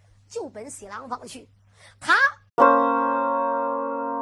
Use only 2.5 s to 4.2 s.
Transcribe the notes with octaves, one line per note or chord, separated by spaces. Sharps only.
A#3 C#4 C5